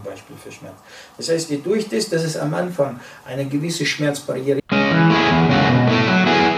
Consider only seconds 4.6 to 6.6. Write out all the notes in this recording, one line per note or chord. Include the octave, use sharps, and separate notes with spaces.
G#3 C#4
E3
A3 E4 G#4
E2
C#3 G#3 C#4 F#4
B2
A3 E4 A4
F#3
B3 E4 G#4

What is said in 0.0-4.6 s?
Beispiel für Schmerz. Das heißt, durch das, dass es am Anfang eine gewisse Schmerzbarriere